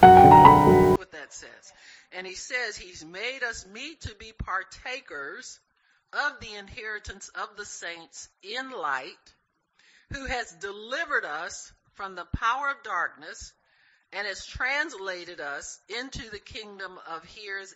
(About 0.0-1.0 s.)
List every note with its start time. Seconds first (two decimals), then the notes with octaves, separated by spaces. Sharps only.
0.03 F#2 F#5
0.17 G5
0.24 D3
0.31 A#5
0.45 D3 B5
0.67 F#2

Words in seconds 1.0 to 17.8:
what that says. And he says he's made us meet to be partakers of the inheritance of the saints in light, who has delivered us from the power of darkness and has translated us into the kingdom of his,